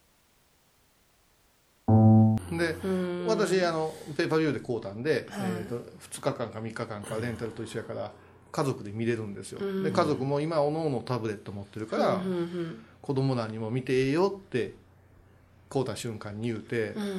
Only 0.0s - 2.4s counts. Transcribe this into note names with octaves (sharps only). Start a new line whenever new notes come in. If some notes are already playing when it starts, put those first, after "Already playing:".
A2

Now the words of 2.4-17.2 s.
で私あのペーパービューで買うたんで、えーと 2日間か3日間かレンタルと一緒やから 家族で見れるんですよ、で家族も今おのおのタブレット持ってるから、子供らにも見てええよって買うた瞬間に言うて